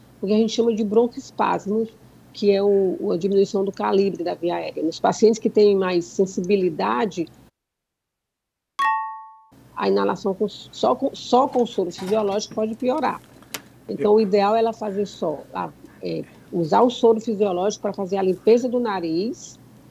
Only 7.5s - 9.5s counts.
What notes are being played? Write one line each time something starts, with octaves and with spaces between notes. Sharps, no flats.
A5 C#6 A#6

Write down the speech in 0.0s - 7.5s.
o que a gente chama de broncoespasmos, que é o, a diminuição do calibre da via aérea. Nos pacientes que têm mais sensibilidade,